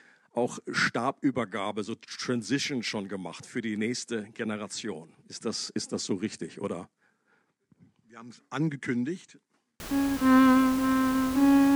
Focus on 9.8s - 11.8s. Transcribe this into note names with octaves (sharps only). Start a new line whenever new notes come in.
C#4
C4
C4
C#4